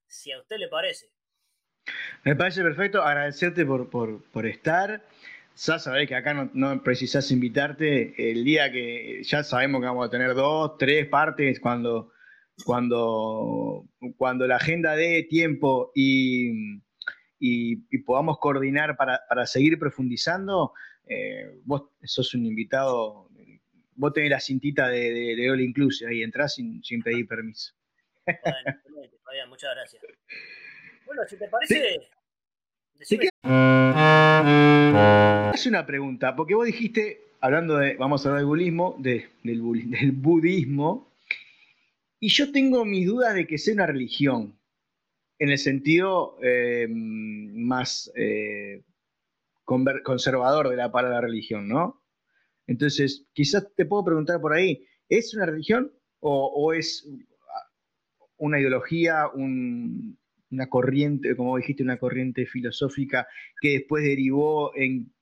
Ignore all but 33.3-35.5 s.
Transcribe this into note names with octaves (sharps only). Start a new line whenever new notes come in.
C3
D#3
D3
G#2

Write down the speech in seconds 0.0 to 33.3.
si a usted le parece. Me parece perfecto, agradecerte por, por, estar. Ya sabés que acá no, no, precisás invitarte el día que ya sabemos que vamos a tener dos, tres partes cuando, cuando, cuando la agenda dé tiempo y, y, podamos coordinar para, para seguir profundizando. Eh, vos sos un invitado vos tenés la cintita de, de, All Inclusive, ahí entrás sin, pedir permiso. Bueno, muchas gracias. Bueno, si te parece. Te, te